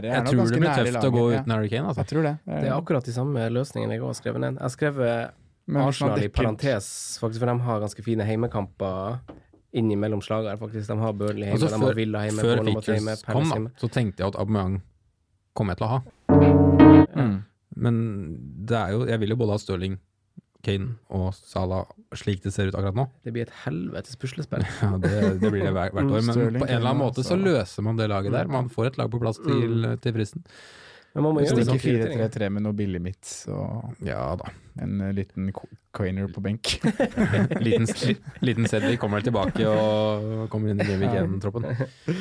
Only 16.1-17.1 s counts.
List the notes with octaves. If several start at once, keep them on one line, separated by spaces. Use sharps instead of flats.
F#2 D3
F#2 D3 D#4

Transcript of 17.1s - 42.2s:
Mm. Men det er jo Jeg vil jo både ha Stirling, Kane og Salah slik det ser ut akkurat nå. Det blir et helvetes puslespill. Ja, det, det blir det hvert år. Men Stirling, på en eller annen måte så løser man det laget der. Man får et lag på plass til, til fristen. Men man må jo gjøre det det 4-3-3 med noe billig midt så Ja da. en eh, liten coiner på benk. Liten, liten Sedley kommer vel tilbake og kommer inn i Game Week 1-troppen.